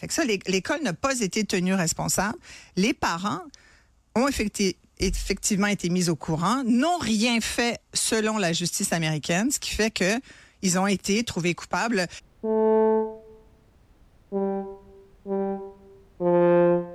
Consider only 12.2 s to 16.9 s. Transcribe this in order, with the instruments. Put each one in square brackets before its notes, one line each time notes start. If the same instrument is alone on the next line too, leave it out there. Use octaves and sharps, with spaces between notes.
[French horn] A3
G3
G3
F3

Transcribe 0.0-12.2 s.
Fait que ça, l'é- l'école n'a pas été tenue responsable. Les parents ont effecti- effectivement été mis au courant, n'ont rien fait selon la justice américaine, ce qui fait que ils ont été trouvés coupables.